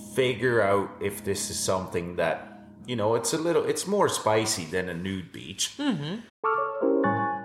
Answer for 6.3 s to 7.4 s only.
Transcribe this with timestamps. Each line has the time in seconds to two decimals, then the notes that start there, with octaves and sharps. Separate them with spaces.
6.44 A4 A5 C#6 D6 E6 F6
6.58 C#5
6.81 C#4 E4 G4 A#4 C5 C#5
7.04 A2 G3 G#5 C#6 F#6 A6
7.18 G#5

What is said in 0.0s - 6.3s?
figure out if this is something that you know it's a little it's more spicy than a nude beach mm-hmm.